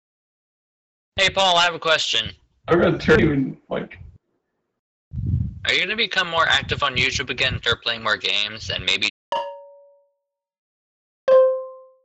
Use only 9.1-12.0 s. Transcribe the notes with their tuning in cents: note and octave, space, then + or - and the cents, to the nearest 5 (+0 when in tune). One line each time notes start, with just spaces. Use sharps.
C#5 +35 A#5 +0
C5 -10 C6 +0